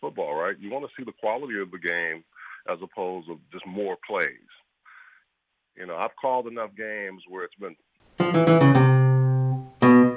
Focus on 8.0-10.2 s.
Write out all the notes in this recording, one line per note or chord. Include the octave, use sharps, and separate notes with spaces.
F3
E3
E3
C#3
C3
B2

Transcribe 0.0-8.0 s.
football, right? You want to see the quality of the game as opposed to just more plays. You know, I've called enough games where it's been,